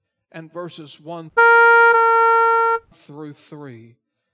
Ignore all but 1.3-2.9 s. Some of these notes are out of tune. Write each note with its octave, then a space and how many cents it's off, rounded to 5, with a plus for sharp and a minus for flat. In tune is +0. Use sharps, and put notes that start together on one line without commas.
A#4 +0
A#4 -30